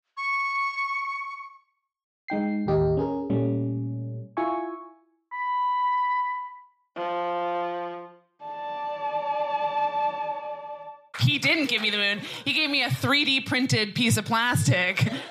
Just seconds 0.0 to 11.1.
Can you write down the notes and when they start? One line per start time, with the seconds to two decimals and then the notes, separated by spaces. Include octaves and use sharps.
0.17 C#6
2.28 G#3 D#4 G5 C7
2.66 A1 D#2 G4 D#5
2.97 C#4 G#4 A#4
3.30 A#2 G3 A3 C#4
4.37 E4 F4 E5 G#5 C#6
5.32 B5
6.96 F3
8.44 D5 A5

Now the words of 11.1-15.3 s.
He didn't give me the moon. He gave me a 3D printed piece of plastic